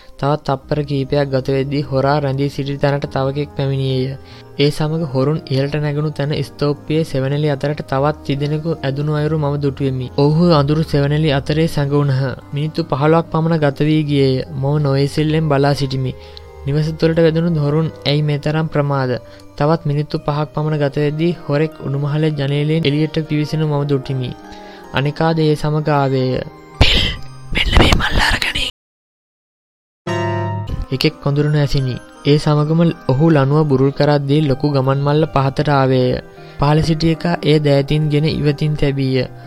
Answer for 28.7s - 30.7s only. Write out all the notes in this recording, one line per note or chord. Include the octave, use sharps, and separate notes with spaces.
G#2 D3 F3 F#3 E5 A#5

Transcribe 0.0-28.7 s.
තවත් තප්පර කීපයක් ගතවෙද්දී හොරා රැඳී සිටි තැනට තවකෙක් පැමිණියේය. ඒ සමඟ හොරුන් ඉහලට නැගුණු තැන ස්තෝප්පියේ සෙවනලි අතරට තවත් තිදෙනෙකු ඇදුණු අයුරු මම දුටුවමි. ඔහු අඳුරු සෙවනලි අතරේ සැඟවුණහ. මිනිත්තු පහලක් පමණ ගතවී ගියේය. මොව නොවේසිල්ලෙන් බලා සිටිමි. නිවස තුළට වැදුණු දොරුන් ඇයි මෙතරම් ප්‍රමාද තවත් මිනිත්තු පහක් පමණ ගතවෙද්දී හොරෙක් උඩුමහල ජනලයෙන් එලියට පිවිසෙන මම දුටිමි. අනිකාද ඒ සමගාවේය මෙල්ල මේ මල්ලාරක